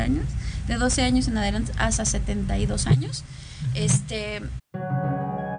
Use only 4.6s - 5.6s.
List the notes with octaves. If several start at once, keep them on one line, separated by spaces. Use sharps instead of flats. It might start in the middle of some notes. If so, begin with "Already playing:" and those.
F#3
C#3
C#2
G#3
G#5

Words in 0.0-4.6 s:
años. De 12 años en adelante hasta 72 años. Este,